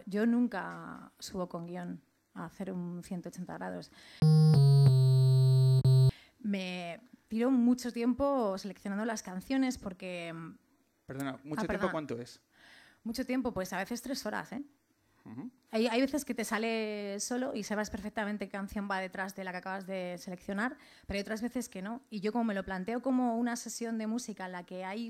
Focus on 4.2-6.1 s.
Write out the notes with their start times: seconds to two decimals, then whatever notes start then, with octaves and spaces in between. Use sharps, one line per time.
4.22 D#3
4.54 C#3
4.86 C3
5.84 C3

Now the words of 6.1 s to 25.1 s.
Me tiro mucho tiempo seleccionando las canciones porque... Perdona, ¿mucho ah, tiempo perdona. cuánto es? Mucho tiempo, pues a veces tres horas, ¿eh? Hay, veces que te sale solo y sabes perfectamente qué canción va detrás de la que acabas de seleccionar, pero hay otras veces que no. Y yo como me lo planteo como una sesión de música en la que hay